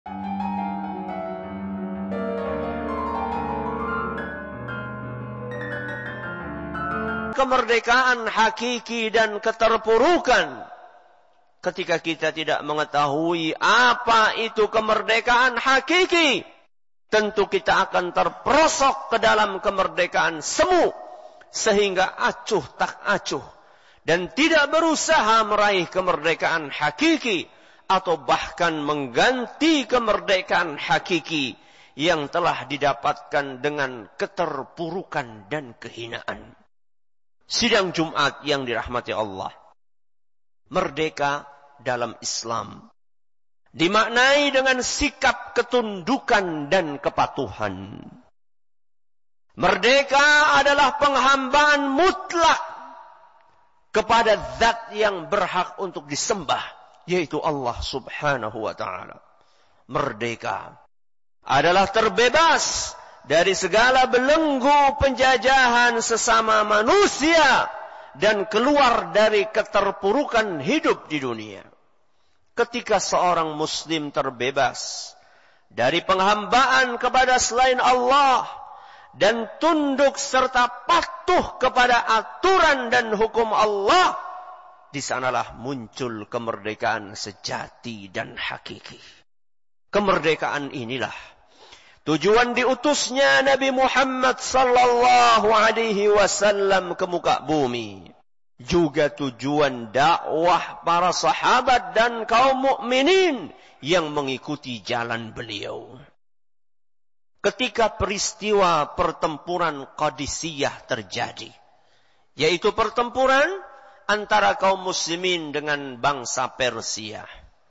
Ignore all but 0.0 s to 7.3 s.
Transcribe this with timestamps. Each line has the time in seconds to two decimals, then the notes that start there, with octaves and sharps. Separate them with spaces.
0.06 G2 F#5 G#5
0.23 G2 G5 A5
0.40 G2 G#5 A#5
0.57 D#3 F5 G5
0.74 D#3
0.84 F#5 G#5
0.92 F#3
1.08 F#3 E5 F#5
1.26 F#3
1.43 G2
1.60 G2
1.77 F#3
1.95 G2
2.11 A#3 D5 E5
2.29 A#3
2.38 C#5 D#5
2.45 D2
2.63 A#3 D#5 F5
2.80 D3
2.89 C6
2.98 A#3 B5
3.06 A#5
3.15 A#3 G5 A5
3.32 D2 G#5 A#5
3.48 D3 A5 B5
3.65 A#3 B5 C#6
3.79 C6 D6
3.83 D3
3.88 F6
3.91 D6 E6
4.00 F#3
4.17 D4 F#6 G#6
4.35 G#3
4.52 B2
4.68 G#3 F6 G6
4.86 G#3
5.03 B2
5.21 G#3
5.37 B3
5.51 D4 A#6
5.61 A6
5.71 D4 F#6 G#6
5.88 D4 G#6 A#6
6.06 G#3 G6 A6
6.23 F3 F6 G6
6.40 D2
6.57 F3
6.74 C#3 E6 F#6
6.91 A3 D#6 F6
7.08 A3 F6 G6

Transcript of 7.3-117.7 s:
kemerdekaan hakiki dan keterpurukan. Ketika kita tidak mengetahui apa itu kemerdekaan hakiki, tentu kita akan terperosok ke dalam kemerdekaan semu sehingga acuh tak acuh dan tidak berusaha meraih kemerdekaan hakiki atau bahkan mengganti kemerdekaan hakiki yang telah didapatkan dengan keterpurukan dan kehinaan. Sidang Jumat yang dirahmati Allah. Merdeka dalam Islam. Dimaknai dengan sikap ketundukan dan kepatuhan. Merdeka adalah penghambaan mutlak kepada zat yang berhak untuk disembah. Yaitu Allah subhanahu wa ta'ala. Merdeka adalah terbebas dari segala belenggu penjajahan sesama manusia dan keluar dari keterpurukan hidup di dunia. Ketika seorang muslim terbebas dari penghambaan kepada selain Allah dan tunduk serta patuh kepada aturan dan hukum Allah, di sanalah muncul kemerdekaan sejati dan hakiki. Kemerdekaan inilah Tujuan diutusnya Nabi Muhammad sallallahu alaihi wasallam ke muka bumi. Juga tujuan dakwah para sahabat dan kaum mukminin yang mengikuti jalan beliau. Ketika peristiwa pertempuran Qadisiyah terjadi, yaitu pertempuran antara kaum muslimin dengan bangsa Persia